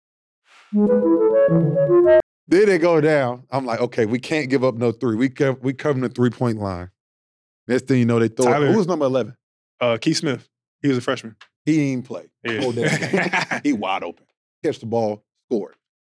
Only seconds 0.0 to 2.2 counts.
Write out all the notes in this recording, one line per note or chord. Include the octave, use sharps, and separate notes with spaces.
G#3
B4
E4
A4
C#5
E3
D3
C#5
F4
D#5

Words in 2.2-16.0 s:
Then they go down. I'm like, okay, we can't give up no three. We co- we come the three point line. Next thing you know, they throw. it. Tyler- Who was number eleven? uh, Keith Smith. He was a freshman. He didn't play. Yeah. Whole damn game. he wide open. Catch the ball, scored.